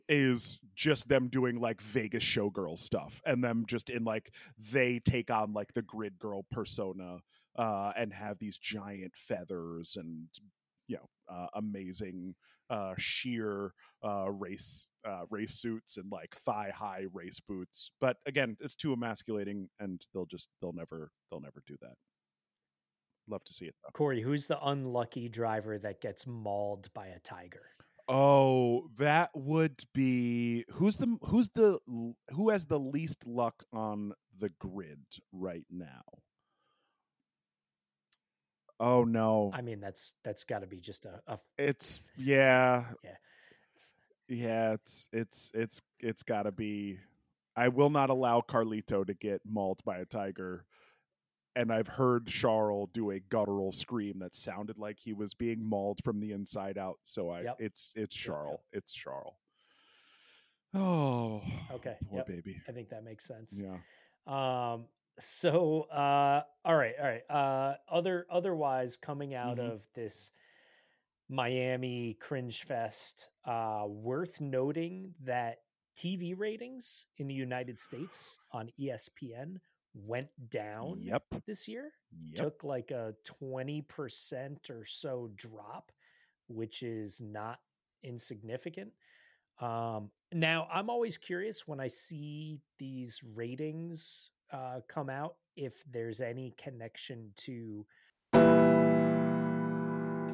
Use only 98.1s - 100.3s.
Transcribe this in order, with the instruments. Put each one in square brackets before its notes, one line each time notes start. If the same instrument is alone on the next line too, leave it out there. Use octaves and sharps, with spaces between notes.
[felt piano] A#2 E3 G3 B4 E5